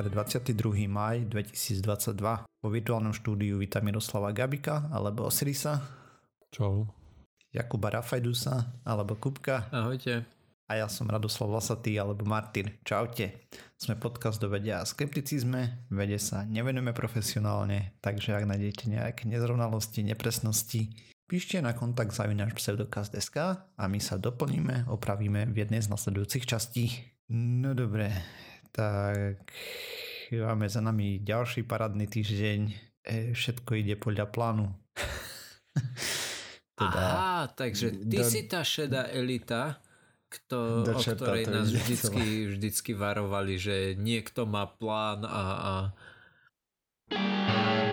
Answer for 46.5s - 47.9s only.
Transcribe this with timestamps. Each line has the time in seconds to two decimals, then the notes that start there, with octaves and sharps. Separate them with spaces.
47.12 G3 A#3 G#4 G5
47.48 A2